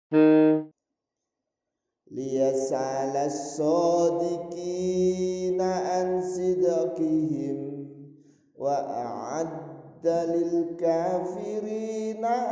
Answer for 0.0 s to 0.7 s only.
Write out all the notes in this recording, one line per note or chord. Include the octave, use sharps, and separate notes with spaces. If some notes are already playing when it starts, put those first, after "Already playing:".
D#3